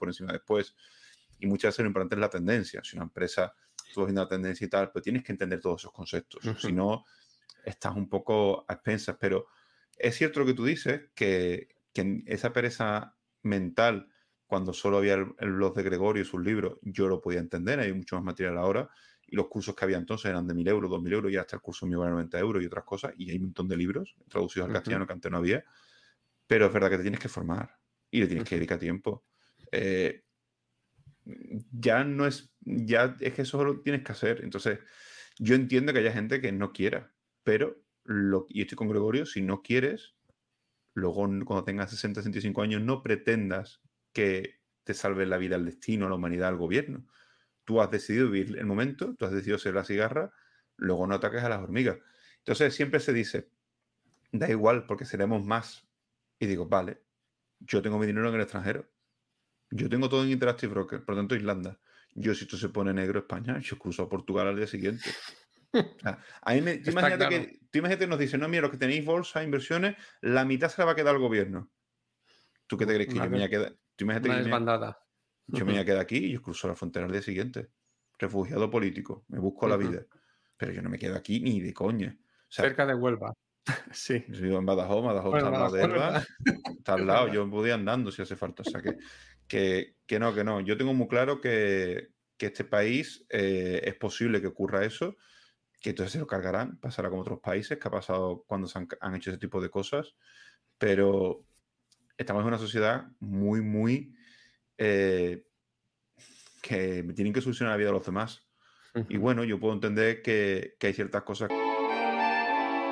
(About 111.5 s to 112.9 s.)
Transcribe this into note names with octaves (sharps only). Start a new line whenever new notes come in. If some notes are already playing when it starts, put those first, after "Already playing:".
Already playing: C#4 E4 A4
A#3 D4 G4 G5
A5
C#4 E4 G4